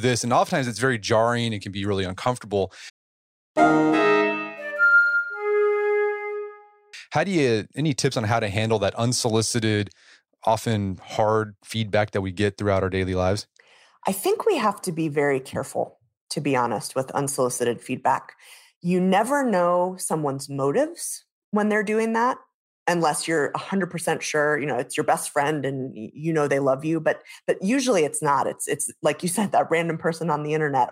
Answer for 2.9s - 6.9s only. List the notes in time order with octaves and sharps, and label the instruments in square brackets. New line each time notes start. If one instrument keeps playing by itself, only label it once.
[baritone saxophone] D#3 [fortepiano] D#5 F5
[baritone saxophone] G#3 [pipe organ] D#4 E5
[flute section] D5
F6
G#4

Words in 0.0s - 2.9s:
this and oftentimes it's very jarring and can be really uncomfortable